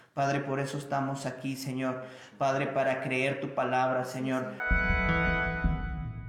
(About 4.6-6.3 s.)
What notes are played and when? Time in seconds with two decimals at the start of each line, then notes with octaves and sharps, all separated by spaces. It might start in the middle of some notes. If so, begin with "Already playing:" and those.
Already playing: A3 E4 B4 D#5 F#5
4.71 F#3
4.89 F#3
5.09 E3
5.27 E3
5.64 D#3
6.02 A2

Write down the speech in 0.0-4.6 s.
Padre, por eso estamos aquí, Señor. Padre, para creer tu palabra, Señor,